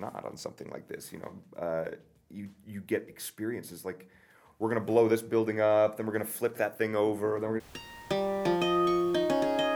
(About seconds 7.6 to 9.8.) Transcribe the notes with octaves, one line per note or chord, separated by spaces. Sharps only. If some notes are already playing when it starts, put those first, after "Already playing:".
A#5
G3
F3
D#5
C#6
D#4
C#4
G#4
D#5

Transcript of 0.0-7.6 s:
not on something like this. You know, uh, you you get experiences like we're gonna blow this building up, then we're gonna flip that thing over, then we're